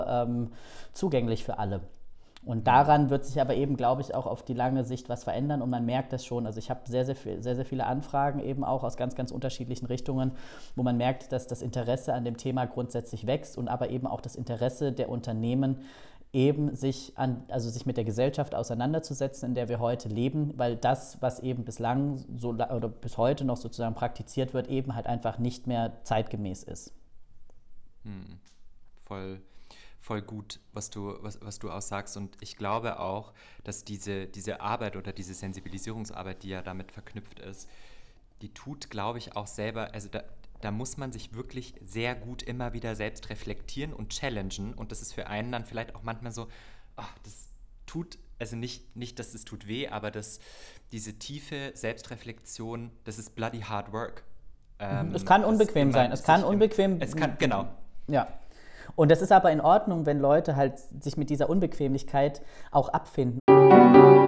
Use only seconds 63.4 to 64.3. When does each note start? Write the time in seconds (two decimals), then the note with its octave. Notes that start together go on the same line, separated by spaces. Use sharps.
63.48 C#3 G4
63.71 G3 B3 F#4
63.94 C#3 G4